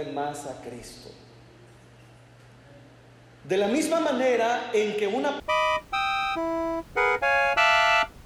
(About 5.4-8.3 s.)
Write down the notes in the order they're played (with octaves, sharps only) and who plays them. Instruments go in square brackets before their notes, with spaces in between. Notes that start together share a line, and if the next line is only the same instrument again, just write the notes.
[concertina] D#5 B5 D6
G5 D#6 E6
E4
G#4 A#4 B4 F#5
C#5 F5 G#5
E5 F5 A5 D6 E6 F#6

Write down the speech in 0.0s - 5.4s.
más a Cristo. De la misma manera en que una